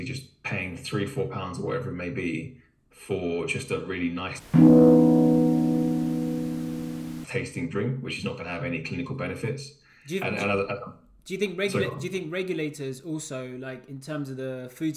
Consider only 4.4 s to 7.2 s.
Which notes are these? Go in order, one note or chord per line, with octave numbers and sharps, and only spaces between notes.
E3 B3 C#4 D#4